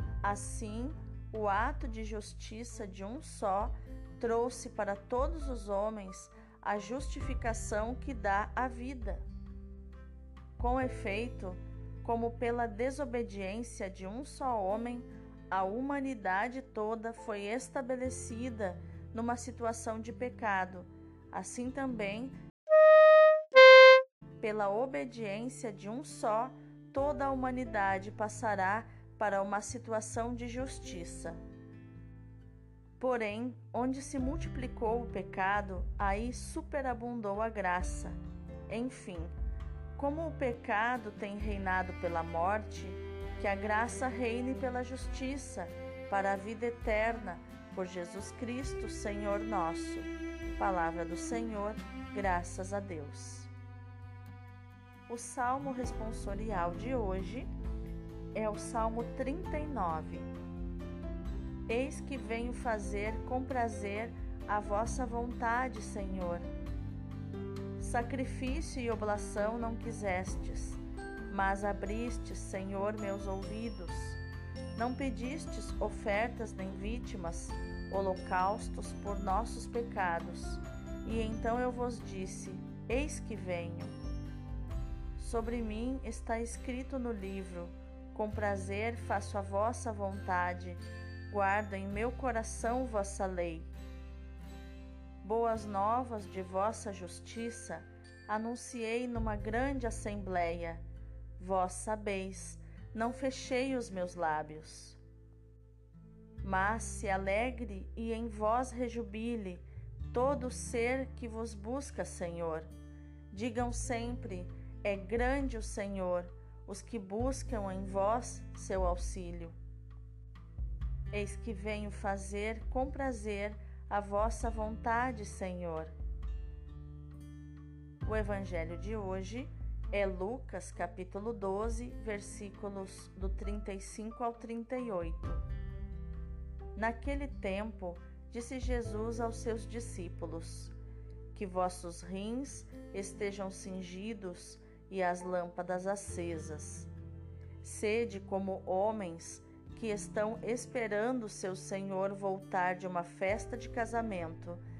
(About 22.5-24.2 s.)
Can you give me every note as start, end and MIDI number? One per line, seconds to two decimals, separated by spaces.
22.70 23.38 75
23.56 23.95 72